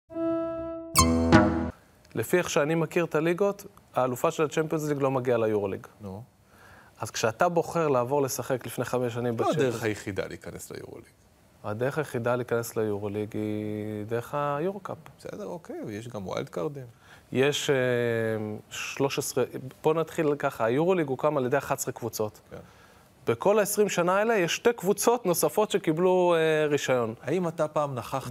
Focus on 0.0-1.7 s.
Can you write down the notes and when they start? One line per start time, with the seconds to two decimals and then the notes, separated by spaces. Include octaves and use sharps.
0.14 E4
0.96 E2 C6 C#7 E7
1.32 G#2 E3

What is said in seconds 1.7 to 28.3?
לפי איך שאני מכיר את הליגות, האלופה של הצ'מפיונס ליג לא מגיעה ליורוליג. נו. אז כשאתה בוחר לעבור לשחק לפני חמש שנים לא בצ'מפיונס... הדרך היחידה להיכנס ליורוליג. הדרך היחידה להיכנס ליורוליג היא דרך היורו-קאפ. בסדר, אוקיי, ויש גם wild card ים. יש אה, 13, בוא נתחיל ככה, היורוליג הוקם על ידי 11 קבוצות. כן. בכל ה-20 שנה האלה יש שתי קבוצות נוספות שקיבלו אה, רישיון. האם אתה פעם נכחת...